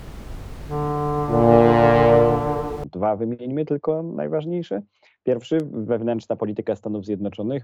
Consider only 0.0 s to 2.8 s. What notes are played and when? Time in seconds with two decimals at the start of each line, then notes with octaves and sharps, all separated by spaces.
0.67 D3
1.29 A#2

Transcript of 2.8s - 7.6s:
Dwa wymieńmy tylko najważniejsze. Pierwszy, wewnętrzna polityka Stanów Zjednoczonych.